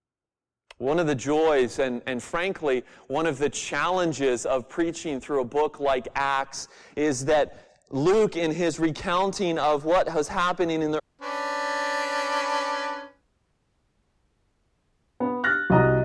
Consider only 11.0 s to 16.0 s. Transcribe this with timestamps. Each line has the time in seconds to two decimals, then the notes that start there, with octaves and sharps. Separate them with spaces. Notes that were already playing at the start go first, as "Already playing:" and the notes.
11.21 C#4 D4 B4
15.20 B3
15.44 F6 F#6 A6 A#6
15.70 C2 F#4 D#5 A#5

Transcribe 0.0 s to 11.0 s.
One of the joys and, and frankly, one of the challenges of preaching through a book like Acts is that Luke, in his recounting of what was happening in the